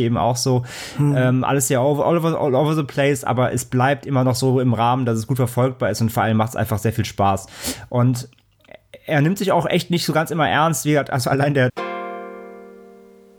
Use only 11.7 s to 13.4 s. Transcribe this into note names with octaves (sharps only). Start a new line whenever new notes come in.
G3 A#3 F4 C5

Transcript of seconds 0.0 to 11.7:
eben auch so. Ähm, alles sehr all, all, over, all over the place, aber es bleibt immer noch so im Rahmen, dass es gut verfolgbar ist und vor allem macht es einfach sehr viel Spaß. Und er nimmt sich auch echt nicht so ganz immer ernst, wie gesagt, also allein der,